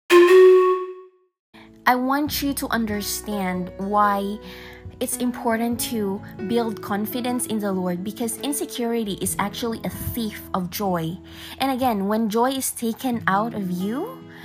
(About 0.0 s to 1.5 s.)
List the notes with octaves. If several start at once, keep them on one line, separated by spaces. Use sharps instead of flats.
F4
F#4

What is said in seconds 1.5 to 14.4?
I want you to understand why it's important to build confidence in the Lord because insecurity is actually a thief of joy. And again, when joy is taken out of you,